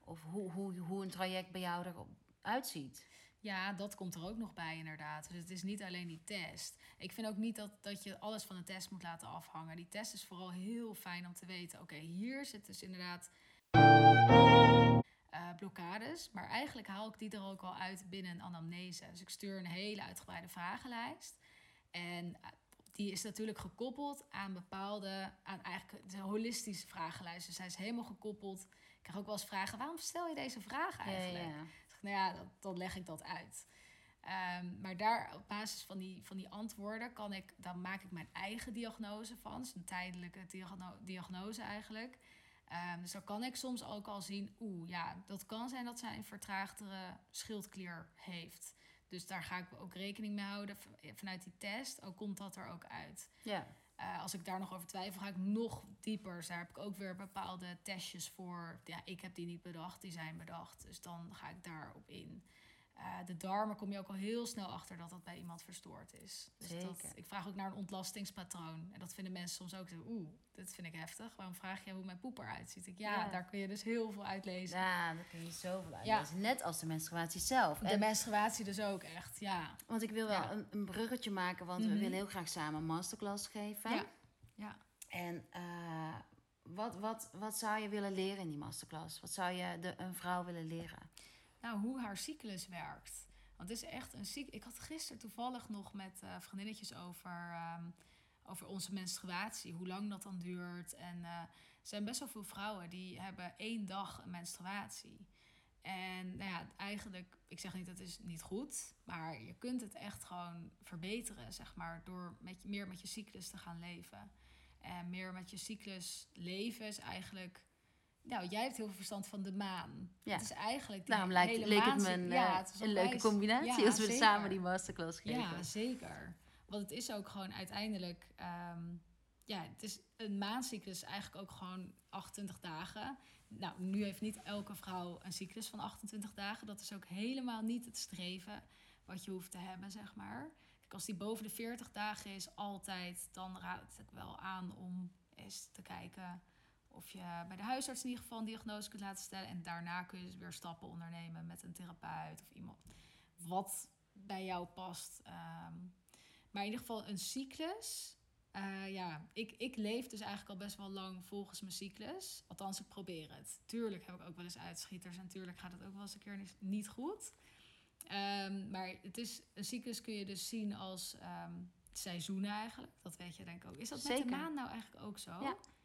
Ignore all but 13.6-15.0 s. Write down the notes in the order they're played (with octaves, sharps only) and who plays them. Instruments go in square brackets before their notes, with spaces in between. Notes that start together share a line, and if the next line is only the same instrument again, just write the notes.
[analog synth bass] A#2 [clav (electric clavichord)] D3 E3 [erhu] G5
[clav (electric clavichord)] D#2 A#3 C4 [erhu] A#4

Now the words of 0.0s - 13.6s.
Of hoe, hoe, hoe een traject bij jou eruit ziet. Ja, dat komt er ook nog bij inderdaad. Dus het is niet alleen die test. Ik vind ook niet dat, dat je alles van een test moet laten afhangen. Die test is vooral heel fijn om te weten... oké, okay, hier zit dus inderdaad